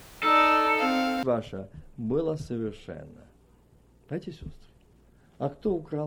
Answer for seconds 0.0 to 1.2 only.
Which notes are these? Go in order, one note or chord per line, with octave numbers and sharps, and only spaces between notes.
D#4 A4 D5
C4 F5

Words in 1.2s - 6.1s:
ваша была совершенна. И сестры, а кто украл